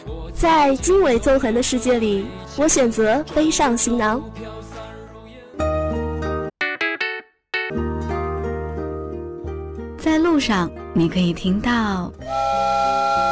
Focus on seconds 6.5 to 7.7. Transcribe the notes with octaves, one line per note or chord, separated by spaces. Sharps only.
D4 F#4
E4 G#4
F#4 A4
F#4 A4